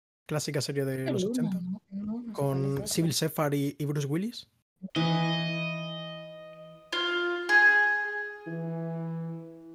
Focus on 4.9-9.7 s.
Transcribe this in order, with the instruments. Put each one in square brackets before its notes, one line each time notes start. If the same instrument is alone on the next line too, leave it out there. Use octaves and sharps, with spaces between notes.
[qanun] E3 [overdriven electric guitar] D#5
[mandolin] F4
G#4
[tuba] E3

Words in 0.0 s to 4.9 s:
Clásica serie de los 80. con Civil Sefar y, Bruce Willis.